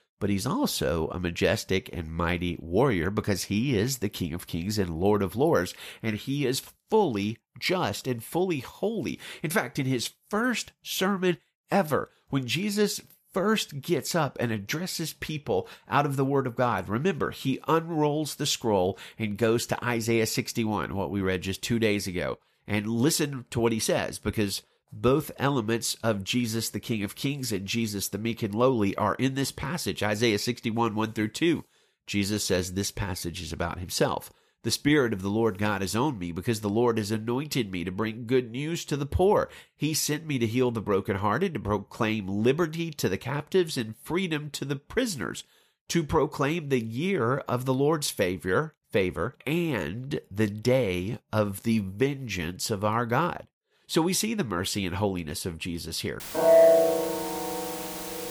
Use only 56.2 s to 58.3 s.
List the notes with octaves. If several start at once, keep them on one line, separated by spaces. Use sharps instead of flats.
D#3 E3 F#3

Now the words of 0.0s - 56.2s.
But he's also a majestic and mighty warrior because he is the King of Kings and Lord of Lords. And he is fully just and fully holy. In fact, in his first sermon ever, when Jesus first gets up and addresses people out of the Word of God. Remember, he unrolls the scroll and goes to Isaiah 61, what we read just two days ago, and listen to what he says because both elements of Jesus, the King of Kings and Jesus, the meek and lowly are in this passage, Isaiah 61, 1 through 2. Jesus says this passage is about himself. The Spirit of the Lord God is on me because the Lord has anointed me to bring good news to the poor. He sent me to heal the brokenhearted, to proclaim liberty to the captives and freedom to the prisoners, to proclaim the year of the Lord's favor, favor, and the day of the vengeance of our God. So we see the mercy and holiness of Jesus here.